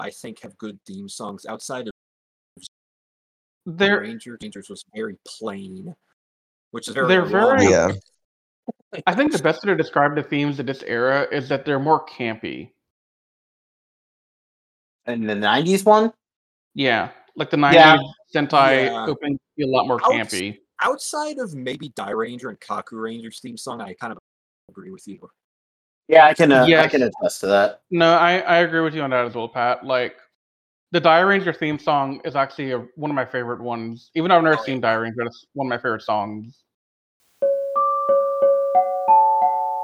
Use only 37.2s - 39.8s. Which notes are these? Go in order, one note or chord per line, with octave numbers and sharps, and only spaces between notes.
C#5
D6
C#5
C#5
F#5
A5
F#5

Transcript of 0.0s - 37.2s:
I think, have good theme songs. Outside of They're Ranger, Rangers was very plain, which is very. They're very- yeah. I think the best way to describe the themes of this era is that they're more campy. And the '90s one. Yeah, like the '90s Yeah. Sentai Yeah. opening feel a lot more Outs- campy. outside of maybe Dairanger and Kakuranger's theme song, I kind of agree with you. Yeah, I can. Uh, I can attest to that. No, I, I agree with you on that as well, Pat. Like the Dairanger theme song is actually a, one of my favorite ones. Even though I've never Oh, seen Dairanger, it's one of my favorite songs.